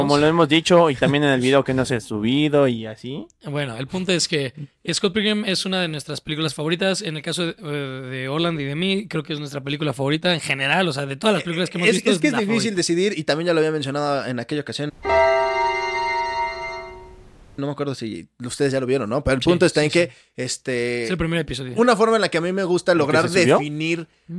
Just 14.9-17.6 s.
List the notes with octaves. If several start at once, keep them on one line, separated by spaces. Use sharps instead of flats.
F#4 G4 E5 A#5 C7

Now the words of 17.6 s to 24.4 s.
No me acuerdo si ustedes ya lo vieron, ¿no? Pero el Sí, punto está sí, en sí. que este Es el primer episodio. una forma en la que a mí me gusta lograr se subió?